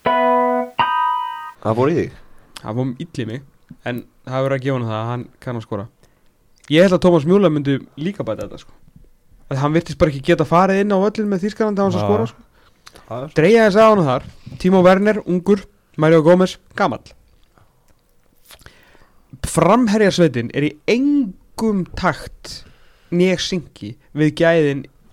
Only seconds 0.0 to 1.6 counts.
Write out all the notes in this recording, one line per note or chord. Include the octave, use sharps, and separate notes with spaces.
B3 B4 E5 B5
A#5 B5 D#6 G6